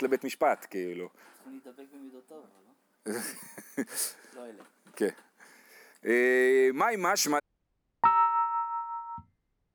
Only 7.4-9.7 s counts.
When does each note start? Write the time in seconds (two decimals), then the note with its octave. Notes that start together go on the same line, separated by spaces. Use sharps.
8.04 A#5 E6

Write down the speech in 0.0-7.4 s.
לבית משפט, כאילו. צריכים להתאפק במידותיו, אבל לא? לא אלה. כן. אה, מהי משמע